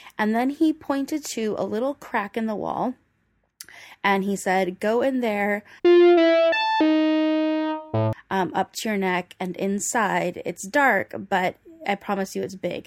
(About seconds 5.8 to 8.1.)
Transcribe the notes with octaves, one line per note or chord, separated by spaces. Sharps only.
F4
E4
A5
D#4
A2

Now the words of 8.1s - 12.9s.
um, up to your neck and inside. It's dark, but I promise you it's big.